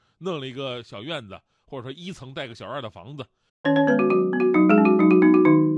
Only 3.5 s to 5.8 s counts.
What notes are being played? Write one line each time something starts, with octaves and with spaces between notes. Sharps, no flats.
D#3 C#4 C#5
C#4 C#5
G#3 B3 B4
F#4
F#3 F#4
B3
F#4
F#3 D#4
G#3 G#4
C#4
F#4
F#3 D#4
F#4
B3 D#4
F#4
D#3 D#4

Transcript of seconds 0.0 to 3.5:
弄了一个小院子，或者说一层带个小院的房子。